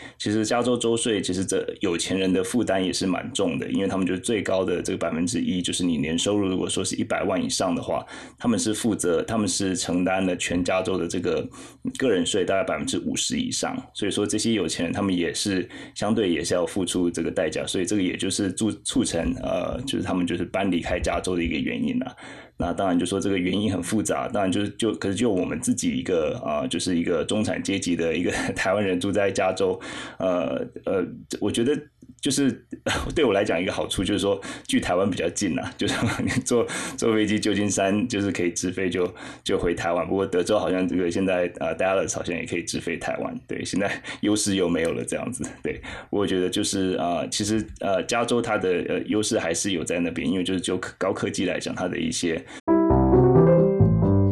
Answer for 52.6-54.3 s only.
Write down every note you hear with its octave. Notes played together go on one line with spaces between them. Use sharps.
G3 E4
C2
C3 F#4
F#4
E3 G4
C5
G3
A1
G2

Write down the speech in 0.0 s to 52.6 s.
其实加州州税其实这有钱人的负担也是蛮重的，因为他们就是最高的这个。百分之一就是你年收入如果说是一百万以上的话，他们是负责，他们是承担了全加州的这个个人税大概百分之五十以上，所以说这些有钱人他们也是相对也是要付出这个代价，所以这个也就是促促成呃，就是他们就是搬离开加州的一个原因了。那当然就说这个原因很复杂，当然就是就可是就我们自己一个啊，就是一个中产阶级的一个 台湾人住在加州，呃呃，我觉得。就是对我来讲一个好处就是说，距台湾比较近啊，就是你 坐坐飞机旧金山就是可以直飞就就回台湾。不过德州好像这个现在呃 Dallas 好像也可以直飞台湾，对，现在 优势又没有了这样子。对，我觉得就是啊，其实呃加州它的呃优势还是有在那边，因为就是就高科技来讲，它的一些